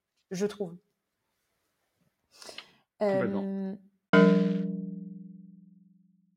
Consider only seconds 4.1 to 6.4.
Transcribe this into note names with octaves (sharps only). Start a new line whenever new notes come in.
F3 G3 D4 A#4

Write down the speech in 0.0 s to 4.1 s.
je trouve. Euh,